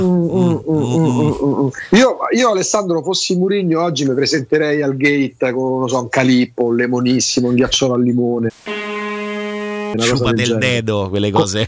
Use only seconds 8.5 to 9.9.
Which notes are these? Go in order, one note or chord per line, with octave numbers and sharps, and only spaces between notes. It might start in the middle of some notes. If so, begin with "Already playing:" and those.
G#3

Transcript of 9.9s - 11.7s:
Una Sciupa del, del dedo, quelle cose.